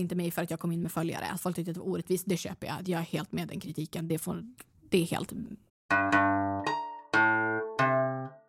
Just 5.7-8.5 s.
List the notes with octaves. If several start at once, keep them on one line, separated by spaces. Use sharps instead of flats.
G2
G2
A#5
A2
C3